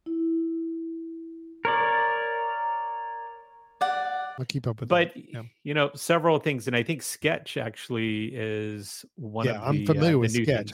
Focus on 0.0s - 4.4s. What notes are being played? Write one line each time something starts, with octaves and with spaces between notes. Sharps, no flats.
E4
A#4 C#5 D5
D5 F#5